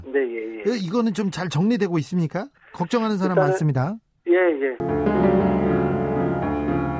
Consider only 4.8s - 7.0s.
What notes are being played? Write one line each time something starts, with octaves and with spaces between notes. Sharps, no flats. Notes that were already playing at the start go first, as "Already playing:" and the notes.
Already playing: C#3 F3 A3
D2
G#3
C#3 F3 F#3 G3
D2 F#3
C#3 F3
D2
C#3 F3
D2
C#3 F3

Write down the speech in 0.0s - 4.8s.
네, 예, 예. 그 이거는 좀 잘 정리되고 있습니까? 걱정하는 사람 일단은, 많습니다. 예, 예.